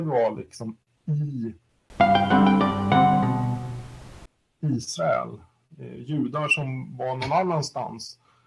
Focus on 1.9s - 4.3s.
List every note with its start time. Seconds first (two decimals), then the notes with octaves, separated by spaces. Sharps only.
2.00 G2 F5
2.15 G5
2.30 D3 G3 C4 F#5
2.46 G5
2.61 G2 D5
2.92 D3 G3 C4 F#5
3.23 B2